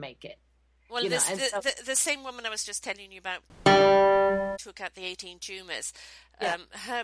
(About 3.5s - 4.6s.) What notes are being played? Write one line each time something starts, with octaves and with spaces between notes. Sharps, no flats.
G3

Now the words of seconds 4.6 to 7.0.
took out the 18 tumors. Yeah. Um, her